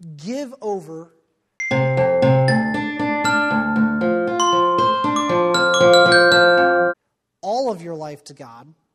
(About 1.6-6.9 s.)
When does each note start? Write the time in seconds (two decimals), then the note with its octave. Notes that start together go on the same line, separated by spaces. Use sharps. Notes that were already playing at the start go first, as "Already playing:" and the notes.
Already playing: C7
1.71 C3
1.97 F2
2.22 C3
2.48 D2 A6
2.74 D4
2.99 D4
3.24 D4 F6
3.51 D2
3.76 D2
4.01 F3
4.27 F4
4.40 C6
4.52 F3
4.78 C5
5.04 D4
5.16 D6
5.29 F3
5.54 F2 F6
5.74 D6
5.80 F3
5.94 F6
6.06 F3
6.12 G6
6.31 F3 F6
6.57 F2